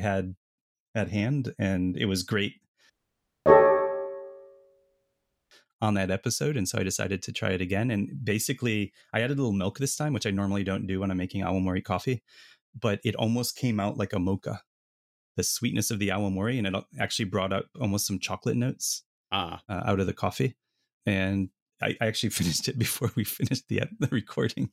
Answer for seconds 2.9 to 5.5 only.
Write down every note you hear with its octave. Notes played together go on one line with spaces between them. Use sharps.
G4 A4 C#5 D#5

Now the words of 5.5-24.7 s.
on that episode. And so I decided to try it again. And basically, I added a little milk this time, which I normally don't do when I'm making awamori coffee, but it almost came out like a mocha. The sweetness of the awamori, and it actually brought out almost some chocolate notes Ah, uh, out of the coffee. And I, I actually finished it before we finished the, the recording.